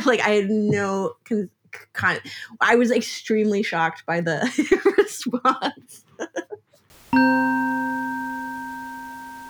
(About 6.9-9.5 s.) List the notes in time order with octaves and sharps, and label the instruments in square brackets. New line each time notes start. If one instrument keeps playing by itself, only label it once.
[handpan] C4 [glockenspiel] A#5 G6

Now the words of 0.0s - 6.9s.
like I had no con- con- I was extremely shocked by the response.